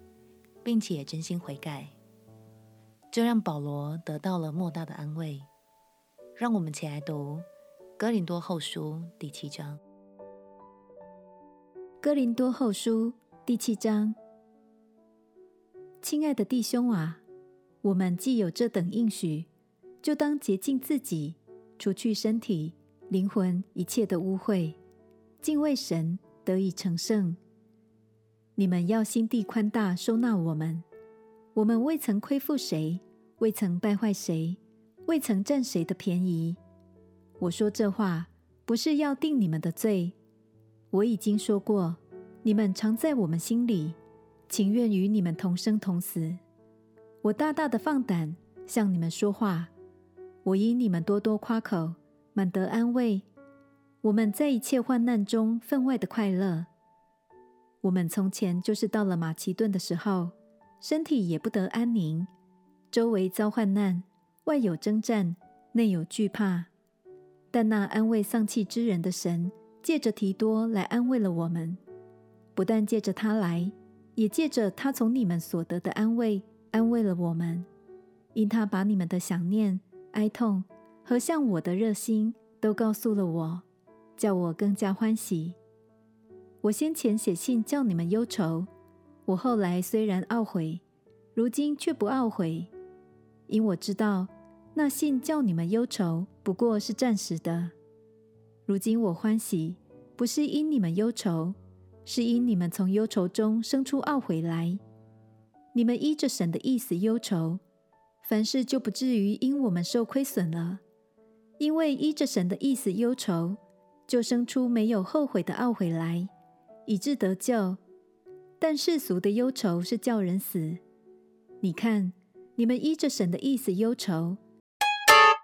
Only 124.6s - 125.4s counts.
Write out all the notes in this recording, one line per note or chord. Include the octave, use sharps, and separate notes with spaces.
G#5
G#4 A4 C#5 D5